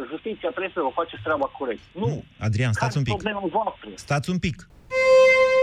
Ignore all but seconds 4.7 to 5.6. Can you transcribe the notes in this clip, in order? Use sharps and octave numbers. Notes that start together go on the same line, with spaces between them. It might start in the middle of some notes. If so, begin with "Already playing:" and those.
C5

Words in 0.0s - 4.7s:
justiția trebuie să o faceți treaba corect. Nu. nu. Adrian, stați un pic. Stați un pic.